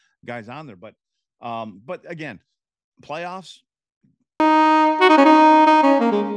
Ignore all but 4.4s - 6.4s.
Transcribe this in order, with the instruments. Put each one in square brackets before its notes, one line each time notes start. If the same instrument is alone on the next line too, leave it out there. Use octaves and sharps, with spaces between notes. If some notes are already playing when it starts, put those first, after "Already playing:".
Already playing: [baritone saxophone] D#4
F#4
D#4
C#4
D#4
D#4
C#4
A#3
G#3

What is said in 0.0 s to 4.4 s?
guys on there. But um, but again, playoffs,